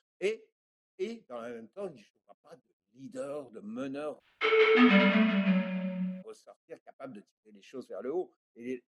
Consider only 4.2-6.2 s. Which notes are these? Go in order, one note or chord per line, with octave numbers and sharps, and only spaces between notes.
A4
A4
B3
G3
G3
A3
G3
F#3